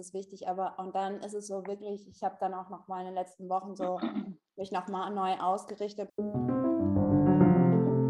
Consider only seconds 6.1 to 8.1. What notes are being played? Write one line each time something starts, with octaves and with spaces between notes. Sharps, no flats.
G#3
B2
C4
E4
G2
G#1
D3
F#3
F3
C3
A3
C3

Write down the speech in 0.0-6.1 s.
ist wichtig, aber und dann ist es so wirklich, ich habe dann auch noch mal in den letzten Wochen so mich noch mal neu ausgerichtet,